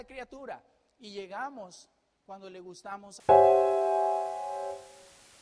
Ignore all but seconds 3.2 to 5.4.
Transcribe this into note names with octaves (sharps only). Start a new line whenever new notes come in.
G4 C5 C#5 E5 F#5 G#5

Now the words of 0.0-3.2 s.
criatura y llegamos cuando le gustamos